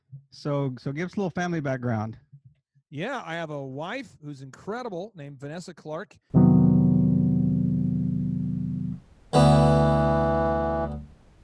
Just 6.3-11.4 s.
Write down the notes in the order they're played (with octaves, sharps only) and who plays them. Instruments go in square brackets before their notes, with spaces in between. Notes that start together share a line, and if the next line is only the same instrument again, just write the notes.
[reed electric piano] F2 C3 D#3 F#3 B3
[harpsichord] D2 D3 B3 [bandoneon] E3